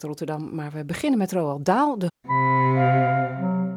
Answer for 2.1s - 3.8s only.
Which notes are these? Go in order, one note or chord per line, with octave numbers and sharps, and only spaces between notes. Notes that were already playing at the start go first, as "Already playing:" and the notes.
C3 B5
F5
F#3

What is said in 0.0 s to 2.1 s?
Rotterdam. Maar we beginnen met Roald Daal, de